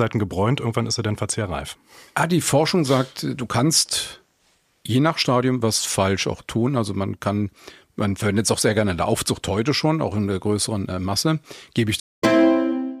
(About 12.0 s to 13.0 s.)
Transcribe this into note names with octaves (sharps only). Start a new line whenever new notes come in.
C4 E4 C5